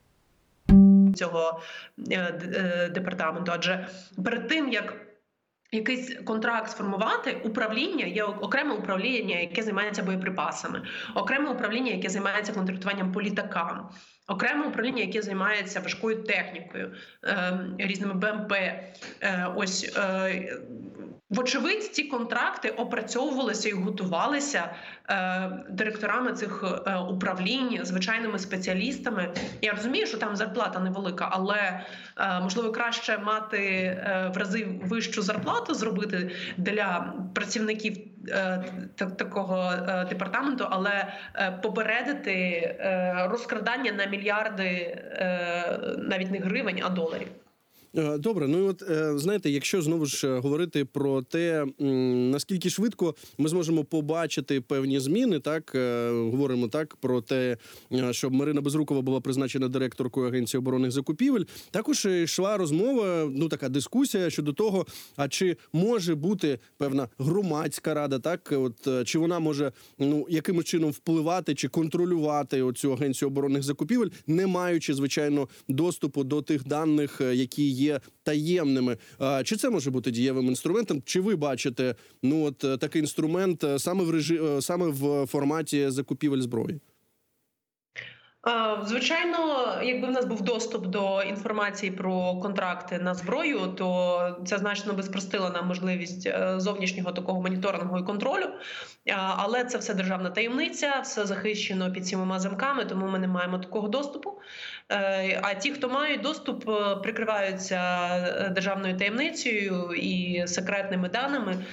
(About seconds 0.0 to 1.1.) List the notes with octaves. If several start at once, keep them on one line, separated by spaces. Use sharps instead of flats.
G3